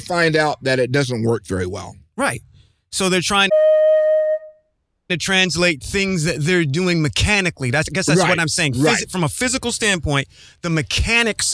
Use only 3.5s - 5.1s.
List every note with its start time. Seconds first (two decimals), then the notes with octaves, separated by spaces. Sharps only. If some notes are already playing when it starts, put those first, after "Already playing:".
Already playing: D#5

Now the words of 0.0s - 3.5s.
find out that it doesn't work very well. Right. So they're trying